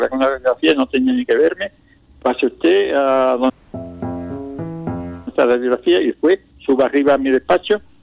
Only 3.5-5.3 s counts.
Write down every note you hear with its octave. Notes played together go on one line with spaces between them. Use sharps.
F2 E5
F2
C#3
E3
F2